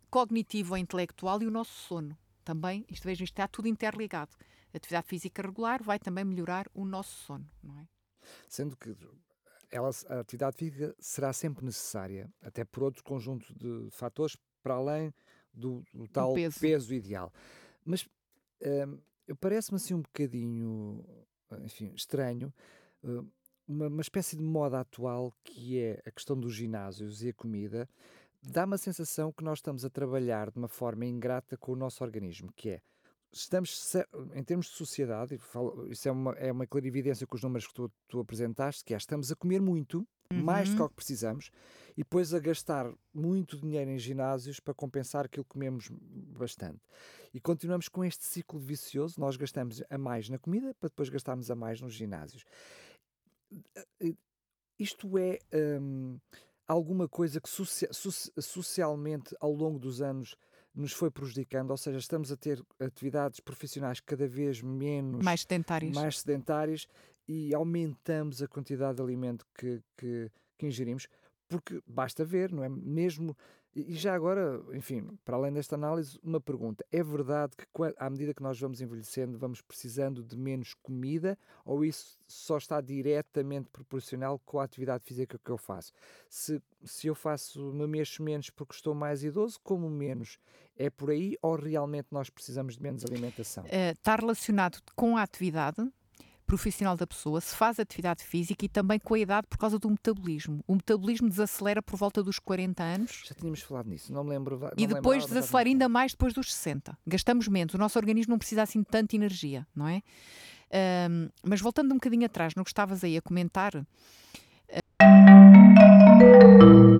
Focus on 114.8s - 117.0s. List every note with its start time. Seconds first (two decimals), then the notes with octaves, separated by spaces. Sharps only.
115.00 G3 E5
115.28 G3
115.54 A#3
115.76 E5
115.80 G3 D#5
116.00 D#5
116.07 A#3
116.20 B4
116.34 G3
116.41 A#4
116.61 A#2 E4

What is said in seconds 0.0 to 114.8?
cognitivo ou intelectual e o nosso sono. Também, isto vejam, isto está tudo interligado. A atividade física regular vai também melhorar o nosso sono, não é? Sendo que ela, a atividade física será sempre necessária, até por outro conjunto de fatores, para além do, do tal peso. peso. ideal. Mas hum, parece-me assim um bocadinho, enfim, estranho. Hum, uma, uma espécie de moda atual que é a questão dos ginásios e a comida, dá-me a sensação que nós estamos a trabalhar de uma forma ingrata com o nosso organismo, que é estamos, em termos de sociedade, isso é uma, é uma clarividência com os números que tu, tu apresentaste, que é estamos a comer muito, uhum. mais do que, que precisamos, e depois a gastar muito dinheiro em ginásios para compensar aquilo que comemos bastante. E continuamos com este ciclo vicioso, nós gastamos a mais na comida para depois gastarmos a mais nos ginásios isto é um, alguma coisa que socialmente ao longo dos anos nos foi prejudicando, ou seja, estamos a ter atividades profissionais cada vez menos mais sedentárias, mais sedentárias e aumentamos a quantidade de alimento que, que, que ingerimos, porque basta ver, não é? Mesmo e já agora, enfim, para além desta análise, uma pergunta: é verdade que à medida que nós vamos envelhecendo, vamos precisando de menos comida ou isso só está diretamente proporcional com a atividade física que eu faço? Se, se eu faço, me mexo menos porque estou mais idoso, como menos? É por aí ou realmente nós precisamos de menos alimentação? Uh, está relacionado com a atividade profissional da pessoa, se faz atividade física e também com a idade por causa do metabolismo. O metabolismo desacelera por volta dos 40 anos. Já tínhamos falado nisso, não me lembro. Não e depois desacelera ainda mais depois dos 60. Gastamos menos, o nosso organismo não precisa assim de tanta energia, não é? Um, mas voltando um bocadinho atrás, no que estavas aí a comentar, uh,